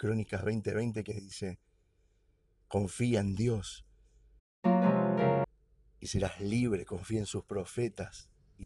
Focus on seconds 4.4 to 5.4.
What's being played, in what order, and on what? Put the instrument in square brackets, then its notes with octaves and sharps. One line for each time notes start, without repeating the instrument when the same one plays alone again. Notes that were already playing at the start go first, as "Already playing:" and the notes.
[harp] F#3 A#3 F4
C3 F3 G#3 C#4 B4
F#2 C#3 A#4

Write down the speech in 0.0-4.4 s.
Crónicas 2020 que dice, confía en Dios